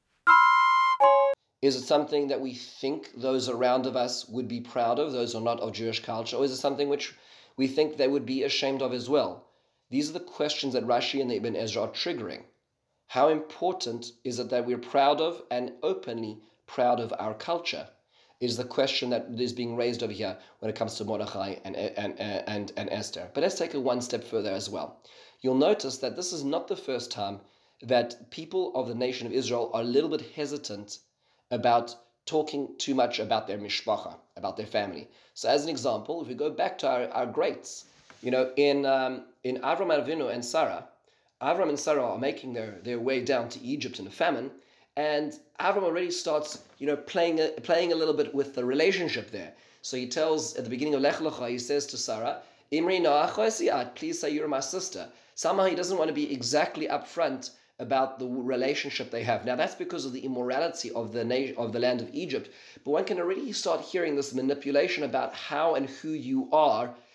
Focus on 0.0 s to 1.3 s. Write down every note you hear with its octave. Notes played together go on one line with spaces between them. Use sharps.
B5 C6 E6 F6
C#5 G#5 C6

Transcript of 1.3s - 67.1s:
Is it something that we think those around of us would be proud of, those who are not of Jewish culture, or is it something which we think they would be ashamed of as well? These are the questions that Rashi and the Ibn Ezra are triggering. How important is it that we're proud of and openly proud of our culture? Is the question that is being raised over here when it comes to Mordechai and, and, and, and Esther. But let's take it one step further as well you'll notice that this is not the first time that people of the nation of Israel are a little bit hesitant about talking too much about their mishpacha, about their family. So, as an example, if we go back to our, our greats, you know, in um, in Avram Avinu and Sarah, Avram and Sarah are making their, their way down to Egypt in a famine, and Avram already starts, you know, playing a, playing a little bit with the relationship there. So he tells at the beginning of Lech Lecha, he says to Sarah, Imri please say you're my sister. Somehow he doesn't want to be exactly upfront about the relationship they have. Now that's because of the immorality of the na- of the land of Egypt. But one can already start hearing this manipulation about how and who you are